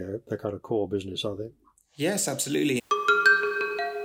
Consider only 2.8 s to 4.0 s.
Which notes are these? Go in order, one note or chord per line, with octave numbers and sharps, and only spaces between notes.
G#4 D6
G#4 F6
G#4 G6
G#4
G#4
F5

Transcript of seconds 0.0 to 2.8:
Uh, they're kind of core business, are they? Yes, absolutely.